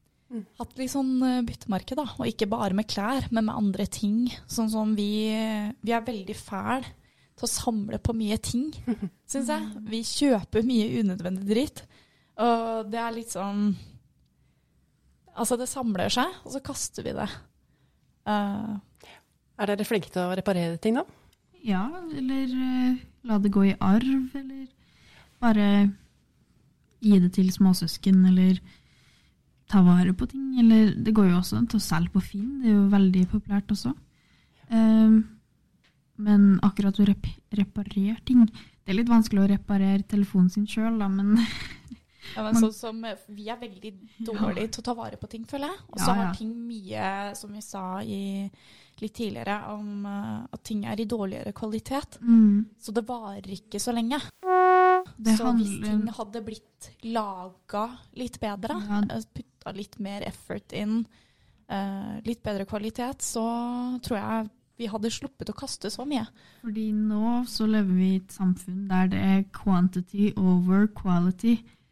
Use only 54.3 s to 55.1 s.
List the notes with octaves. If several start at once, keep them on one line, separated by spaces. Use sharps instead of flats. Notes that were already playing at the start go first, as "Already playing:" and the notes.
F#4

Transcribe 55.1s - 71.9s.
Det så hvis ting hadde blitt laga litt bedre, Ja. eh, putta litt mer effort inn, litt bedre kvalitet, så tror jeg vi hadde sluppet å kaste så mye. Fordi nå så lever vi i et samfunn der det er quantity over quality.